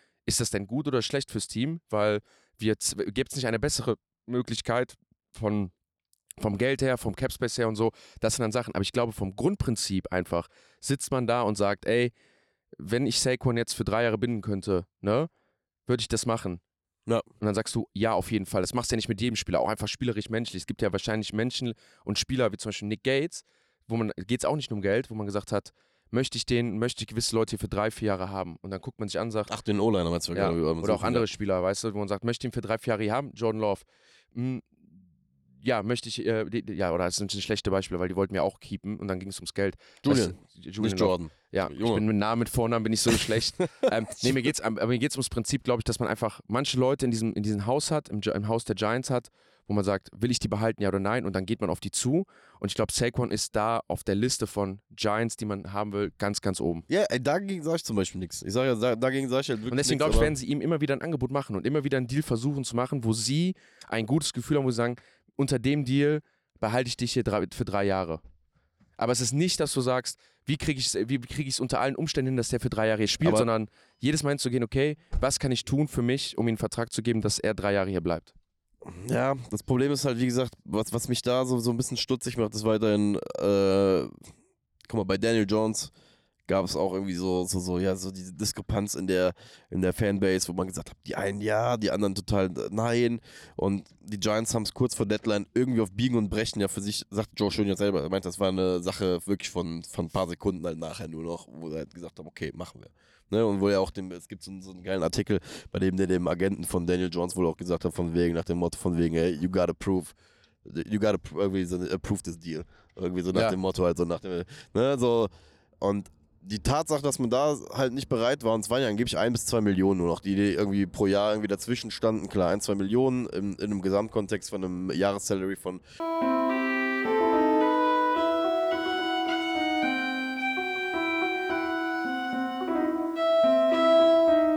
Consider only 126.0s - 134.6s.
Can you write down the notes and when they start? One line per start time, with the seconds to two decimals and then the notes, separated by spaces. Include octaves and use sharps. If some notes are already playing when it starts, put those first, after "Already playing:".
Already playing: E4
126.21 C4
126.49 G4
127.05 C4 A4
127.20 E4
127.33 D#4
127.61 B4
128.16 E4 E5
128.44 F#4
128.71 E4 F#5
128.86 F#4
128.99 E4
129.27 E4 F#5
129.55 D#4
129.82 C4 G5
130.38 G5
130.57 F#4
130.75 F#4
130.94 E4
131.22 F#4
131.49 E4 F#5
132.05 C4
132.33 C4
132.61 F#4
132.68 E4
132.75 D#4
132.82 E4
133.16 E5
133.44 C4
133.71 E4 E5
133.99 E4
134.28 D#4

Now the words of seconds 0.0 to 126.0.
Ist das denn gut oder schlecht fürs Team? Weil wir gibt es nicht eine bessere Möglichkeit von vom Geld her, vom Capspace her und so, das sind dann Sachen. Aber ich glaube, vom Grundprinzip einfach sitzt man da und sagt, ey, wenn ich Saquon jetzt für drei Jahre binden könnte, ne, würde ich das machen. Ja. Und dann sagst du, ja, auf jeden Fall. Das machst du ja nicht mit jedem Spieler, auch einfach spielerisch menschlich. Es gibt ja wahrscheinlich Menschen und Spieler wie zum Beispiel Nick Gates, wo man, geht es auch nicht nur um Geld, wo man gesagt hat, möchte ich den, möchte ich gewisse Leute hier für drei, vier Jahre haben. Und dann guckt man sich an und sagt, ach, den O-Liner meinst du ja, gerade, über oder auch andere Spieler, weißt du, wo man sagt, möchte ich ihn für drei, vier Jahre hier haben? Jordan Love. Hm, ja, möchte ich, äh, die, ja, oder das sind schlechte Beispiele, weil die wollten mir auch keepen und dann ging es ums Geld. Julian, du, Julian nicht. Jordan. Ja, ich Junge. bin mit Namen, mit Vornamen bin ich so schlecht. ähm, nee, mir geht's, aber mir geht's ums Prinzip, glaube ich, dass man einfach manche Leute in diesem, in diesem Haus hat, im, im Haus der Giants hat, wo man sagt, will ich die behalten, ja oder nein? Und dann geht man auf die zu. Und ich glaube, Saquon ist da auf der Liste von Giants, die man haben will, ganz, ganz oben. Ja, ey, dagegen sage ich zum Beispiel nichts. Ich sage ja, da- dagegen sage ich halt wirklich Und deswegen glaube ich, werden sie ihm immer wieder ein Angebot machen und immer wieder einen Deal versuchen zu machen, wo sie ein gutes Gefühl haben, wo sie sagen, unter dem Deal behalte ich dich hier drei, für drei Jahre. Aber es ist nicht, dass du sagst, wie kriege ich es wie krieg ich's unter allen Umständen hin, dass der für drei Jahre hier spielt, Aber- sondern jedes Mal hinzugehen, okay, was kann ich tun für mich, um ihm einen Vertrag zu geben, dass er drei Jahre hier bleibt. Ja, das Problem ist halt, wie gesagt, was, was mich da so, so ein bisschen stutzig macht, ist weiterhin, äh, guck mal, bei Daniel Jones gab es auch irgendwie so, so, so, ja, so diese Diskrepanz in der, in der Fanbase, wo man gesagt hat, die einen ja, die anderen total nein. Und die Giants haben es kurz vor Deadline irgendwie auf Biegen und Brechen ja für sich, sagt Joe Schön ja selber, er meint, das war eine Sache wirklich von, von ein paar Sekunden halt nachher nur noch, wo er halt gesagt haben, okay, machen wir. Ne, und wo er auch dem, es gibt so, einen- so einen geilen Artikel, bei dem der dem Agenten von Daniel Jones wohl auch gesagt hat, von wegen, nach dem Motto von wegen, hey, you gotta prove, you gotta irgendwie so approve this deal. Irgendwie so nach Ja. dem Motto halt so nach dem, ne, so, und die Tatsache, dass man da halt nicht bereit war, und es waren ja angeblich ein bis zwei Millionen nur noch, die irgendwie pro Jahr irgendwie dazwischen standen, klar, ein, zwei Millionen im, in einem Gesamtkontext von einem Jahressalary von